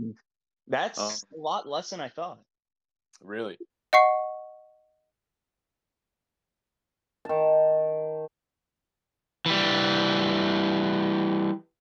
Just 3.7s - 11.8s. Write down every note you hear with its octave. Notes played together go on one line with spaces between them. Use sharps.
D#5 F#5 C#6 C7
D#3 A5
E3 G3